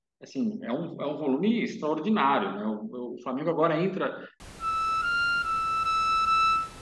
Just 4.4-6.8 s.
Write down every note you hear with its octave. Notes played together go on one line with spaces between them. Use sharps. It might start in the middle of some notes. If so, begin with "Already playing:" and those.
E6
F6
E6
E6
E6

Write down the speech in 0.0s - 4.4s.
assim, é um, é um volume extraordinário. Né? O, o Flamengo agora entra.